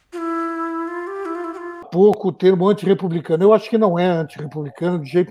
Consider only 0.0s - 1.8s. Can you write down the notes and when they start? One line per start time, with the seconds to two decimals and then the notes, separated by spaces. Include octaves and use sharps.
0.13 F4
0.18 E4
0.88 F4
1.07 G4
1.26 E4
1.35 F4
1.44 E4
1.54 G4
1.57 F4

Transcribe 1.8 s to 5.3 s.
pouco o termo antirrepublicano. Eu acho que não é antirrepublicano de jeito